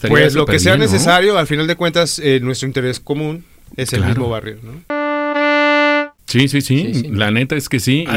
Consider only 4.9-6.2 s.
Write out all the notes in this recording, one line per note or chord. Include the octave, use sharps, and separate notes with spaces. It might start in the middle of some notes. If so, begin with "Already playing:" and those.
Already playing: D4
D4